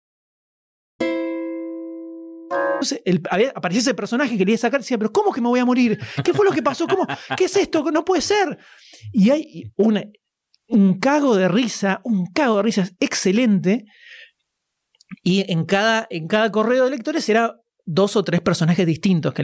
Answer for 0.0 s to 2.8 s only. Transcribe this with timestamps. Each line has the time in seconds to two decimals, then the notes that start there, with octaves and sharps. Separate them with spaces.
1.00 E4 C5
2.51 E3 D#4 F4 C#5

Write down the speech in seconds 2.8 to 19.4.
Entonces, el, aparecía ese personaje que leía sacar y decía, ¿pero cómo que me voy a morir? ¿Qué fue lo que pasó? ¿Cómo? ¿Qué es esto? No puede ser. Y hay un cago de risa, un cago de risa excelente. Y en cada, en cada correo de lectores era dos o tres personajes distintos que